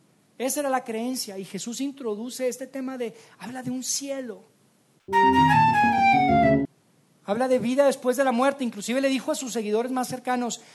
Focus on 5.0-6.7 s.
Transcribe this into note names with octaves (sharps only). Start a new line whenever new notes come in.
G3 A#5
F2
D#3 A#5
G#5
A#2 A5
A#3
G#5
A#3
G5
A#3
C#3 F#5
D2 F5
C#3 E5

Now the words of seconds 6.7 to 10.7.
habla de vida después de la muerte, inclusive le dijo a sus seguidores más cercanos,